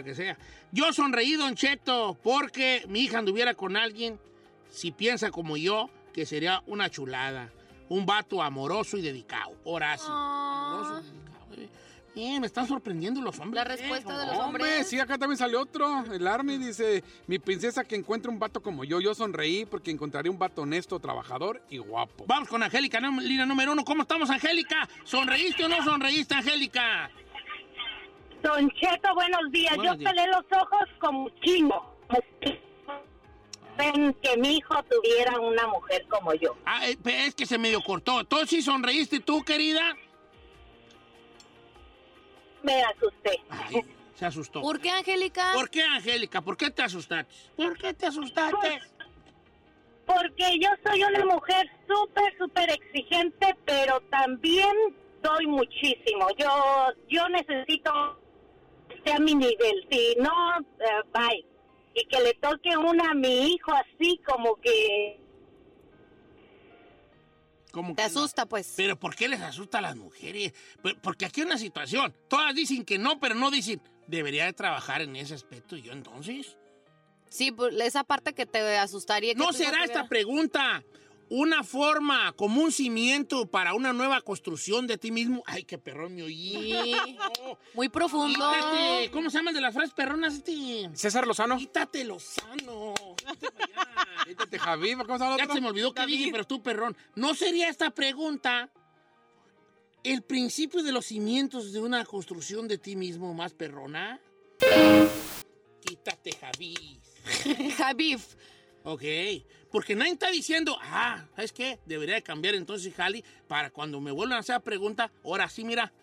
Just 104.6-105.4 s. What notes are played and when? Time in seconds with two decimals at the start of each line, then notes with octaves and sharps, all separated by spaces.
104.62 C5
104.67 A4
104.72 D#5
104.76 D#4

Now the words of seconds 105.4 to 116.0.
Quítate, Javi. Javif. Ok, porque nadie está diciendo, ah, ¿sabes qué? Debería de cambiar entonces, Jali, para cuando me vuelvan a hacer la pregunta, ahora sí, mira.